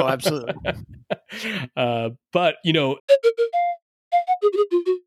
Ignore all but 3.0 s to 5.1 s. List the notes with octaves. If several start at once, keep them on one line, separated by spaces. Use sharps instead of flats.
C#5
A#4
A#4
F5
F5
F#5
G#4
F#4
G#4
F4
F#4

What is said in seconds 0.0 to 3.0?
Oh, absolutely. uh, but you know,